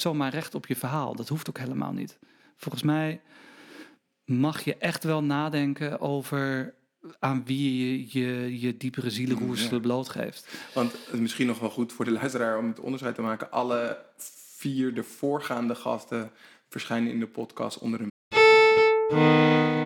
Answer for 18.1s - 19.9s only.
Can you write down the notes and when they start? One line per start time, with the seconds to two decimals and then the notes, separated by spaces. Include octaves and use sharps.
18.33 A4
19.12 D#3 B3